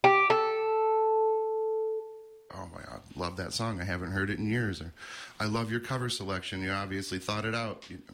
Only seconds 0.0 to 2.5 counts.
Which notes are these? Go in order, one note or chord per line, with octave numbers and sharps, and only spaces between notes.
G4
A4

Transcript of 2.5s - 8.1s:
"Oh my God, love that song! I haven't heard it in years," or "I love your cover selection. You obviously thought it out." You